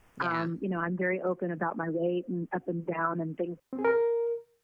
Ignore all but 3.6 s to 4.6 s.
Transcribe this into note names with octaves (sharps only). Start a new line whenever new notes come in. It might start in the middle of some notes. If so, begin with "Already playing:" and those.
C4
G#4
A#4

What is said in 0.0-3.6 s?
Yeah. Um, you know, I'm very open about my weight and up and down and things